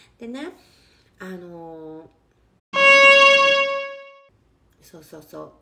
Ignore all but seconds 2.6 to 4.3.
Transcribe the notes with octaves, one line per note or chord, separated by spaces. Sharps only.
C#5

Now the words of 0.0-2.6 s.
でねあの